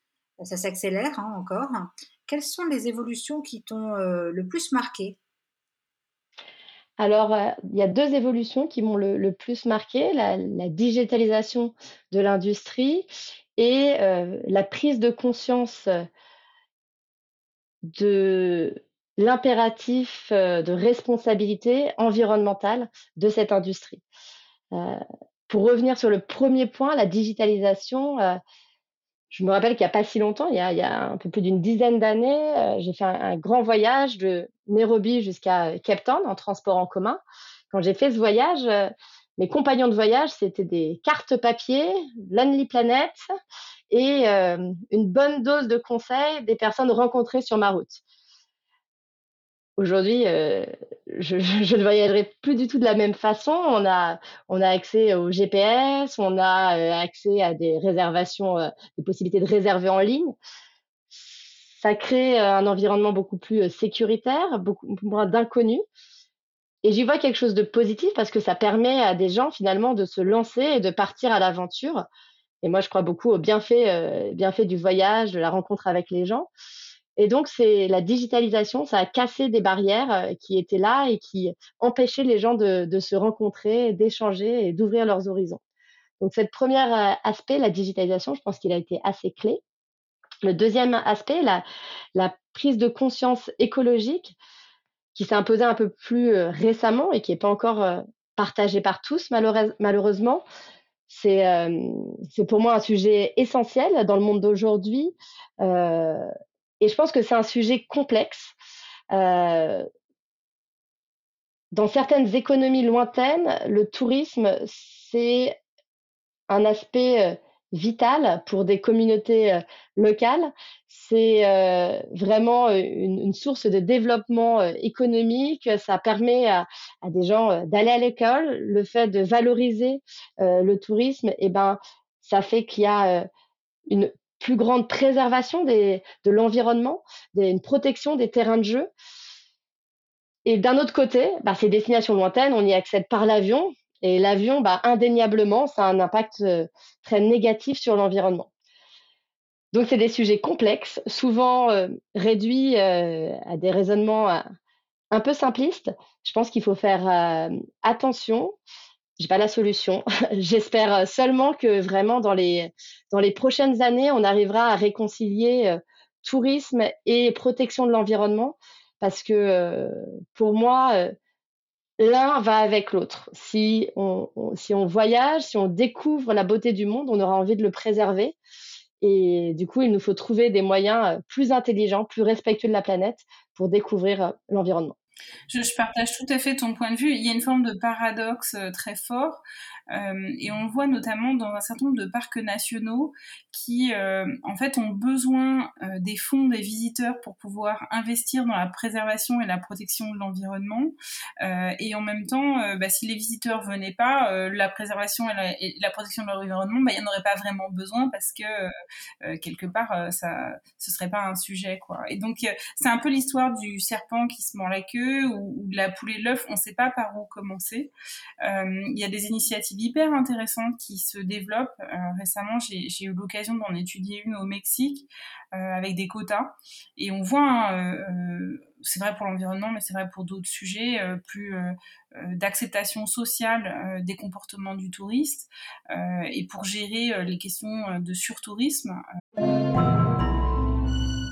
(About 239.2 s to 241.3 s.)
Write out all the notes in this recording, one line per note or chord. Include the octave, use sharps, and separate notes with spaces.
C#3 G#3 A3 C4 F4 D#5
A#1 E2 A#2 E3 F3 F#5 C6 E6
B1 A3 E4 B5 C6
A2 C4
F#6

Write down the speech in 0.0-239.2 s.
ça s'accélère hein, encore. Quelles sont les évolutions qui t'ont euh, le plus marqué? Alors, euh, il y a deux évolutions qui m'ont le, plus marqué, la, digitalisation de l'industrie et euh, la prise de conscience de l'impératif de responsabilité environnementale de cette industrie. pour revenir sur le premier point, la digitalisation, je me rappelle qu'il n'y a pas si longtemps, il y a, un peu plus d'une dizaine d'années, euh, j'ai fait un, grand voyage de Nairobi jusqu'à Cape Town en transport en commun. Quand j'ai fait ce voyage, euh, mes compagnons de voyage, c'était des cartes papier, Lonely Planet et euh, une bonne dose de conseils des personnes rencontrées sur ma route. Aujourd'hui, euh, je, ne voyagerai plus du tout de la même façon. On a, on a accès au GPS, on a euh, accès à des réservations, euh, des possibilités de réserver en ligne. Ça crée un environnement beaucoup plus sécuritaire, beaucoup moins d'inconnus. Et j'y vois quelque chose de positif parce que ça permet à des gens finalement de se lancer et de partir à l'aventure. Et moi, je crois beaucoup au bienfait, bienfait du voyage, de la rencontre avec les gens. Et donc, c'est la digitalisation, ça a cassé des barrières euh, qui étaient là et qui empêchaient les gens de, de se rencontrer, d'échanger et d'ouvrir leurs horizons. Donc, cette première euh, aspect, la digitalisation, je pense qu'il a été assez clé. Le deuxième aspect, la, la prise de conscience écologique, qui s'est imposée un peu plus euh, récemment et qui n'est pas encore partagée par tous, malheureusement. C'est c'est pour moi un sujet essentiel dans le monde d'aujourd'hui. Euh, et je pense que c'est un sujet complexe. Euh, dans certaines économies lointaines, le tourisme, c'est un aspect euh, vital pour des communautés euh, locales. C'est vraiment une, source de développement économique. Ça permet à, des gens d'aller à l'école. Le fait de valoriser le tourisme, eh ben, ça fait qu'il y a une plus grande préservation de l'environnement, une protection des terrains de jeu. Et d'un autre côté, bah, ces destinations lointaines, on y accède par l'avion. Et l'avion, bah, indéniablement, ça a un impact euh, très négatif sur l'environnement. Donc, c'est des sujets complexes, souvent euh, réduits euh, à des raisonnements un peu simplistes. Je pense qu'il faut faire attention j'ai pas la solution. J'espère seulement que vraiment dans les dans les prochaines années, on arrivera à réconcilier euh, tourisme et protection de l'environnement, parce que euh, pour moi, euh, l'un va avec l'autre. Si on, si on voyage, si on découvre la beauté du monde, on aura envie de le préserver. Et du coup, il nous faut trouver des moyens plus intelligents, plus respectueux de la planète pour découvrir l'environnement. Je, partage tout à fait ton point de vue. Il y a une forme de paradoxe euh, très fort, et on le voit notamment dans un certain nombre de parcs nationaux qui, euh, en fait, ont besoin euh, des fonds des visiteurs pour pouvoir investir dans la préservation et la protection de l'environnement. Euh, et en même temps, bah, si les visiteurs venaient pas, la préservation et la, protection de l'environnement, bah, il n'y en aurait pas vraiment besoin parce que quelque part, ça, ce serait pas un sujet, quoi. Et donc, c'est un peu l'histoire du serpent qui se mord la queue ou, ou de la poule et l'œuf. On ne sait pas par où commencer. Il y a des initiatives hyper intéressantes qui se développent. récemment, j'ai eu l'occasion d'en étudier une au Mexique euh, avec des quotas. Et on voit, hein, euh, euh, c'est vrai pour l'environnement, mais c'est vrai pour d'autres sujets, plus d'acceptation sociale des comportements du touriste. et pour gérer les questions de surtourisme,